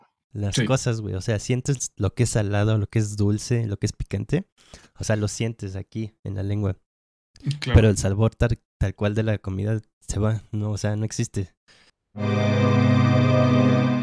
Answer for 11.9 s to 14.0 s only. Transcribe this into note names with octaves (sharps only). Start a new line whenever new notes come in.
G#2 C3 B3 C5 D#5 D6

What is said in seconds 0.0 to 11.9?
las cosas, güey. O sea, sientes lo que es salado, lo que es dulce, lo que es picante. O sea, lo sientes aquí en la lengua. Pero el sabor tal, cual de la comida se va, no, o sea, no existe.